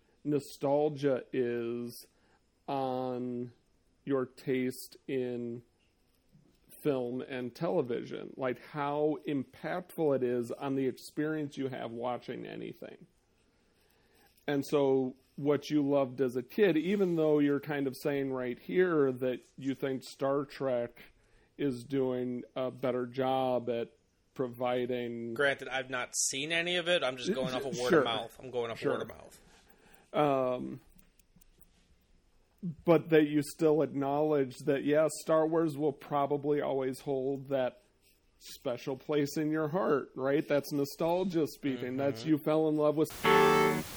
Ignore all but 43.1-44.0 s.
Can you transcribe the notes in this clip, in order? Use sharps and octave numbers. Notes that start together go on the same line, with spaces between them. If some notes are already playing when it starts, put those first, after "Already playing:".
D#2 F#3 G4 A4